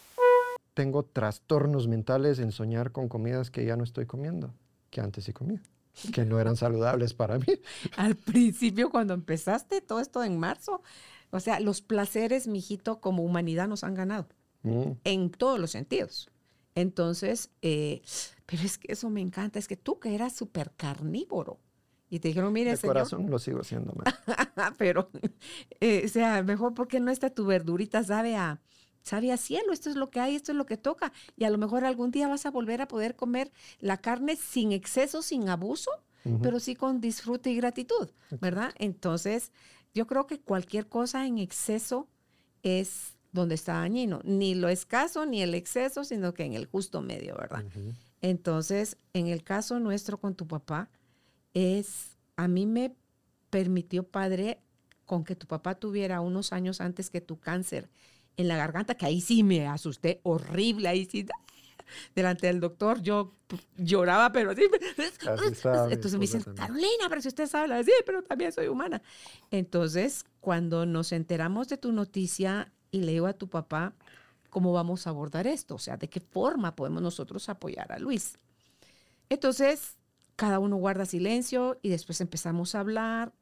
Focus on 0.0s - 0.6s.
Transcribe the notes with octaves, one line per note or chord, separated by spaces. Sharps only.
B4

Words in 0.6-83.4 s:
tengo trastornos mentales en soñar con comidas que ya no estoy comiendo, que antes sí comía, que no eran saludables para mí. Al principio, cuando empezaste todo esto en marzo, o sea, los placeres, mijito, como humanidad nos han ganado. Mm, en todos los sentidos. Entonces, eh, pero es que eso me encanta, es que tú que eras súper carnívoro, Y te dijeron, mire, De señor. corazón lo sigo haciendo, ma. pero, eh, o sea, mejor porque no está tu verdurita, sabe a, sabe a cielo, esto es lo que hay, esto es lo que toca. Y a lo mejor algún día vas a volver a poder comer la carne sin exceso, sin abuso, pero sí con disfrute y gratitud, ¿verdad? Entonces, yo creo que cualquier cosa en exceso es donde está dañino. Ni lo escaso ni el exceso, sino que en el justo medio, ¿verdad? Entonces, en el caso nuestro con tu papá, es, a mí me permitió, padre, con que tu papá tuviera unos años antes que tu cáncer en la garganta, que ahí sí me asusté, horrible, ahí sí, delante del doctor, yo lloraba, pero sí. Así mi Entonces me dicen. Carolina, pero si usted sabe, sí, pero también soy humana. Entonces, cuando nos enteramos de tu noticia y le digo a tu papá, ¿cómo vamos a abordar esto? O sea, ¿de qué forma podemos nosotros apoyar a Luis? Entonces, cada uno guarda silencio y después empezamos a hablar.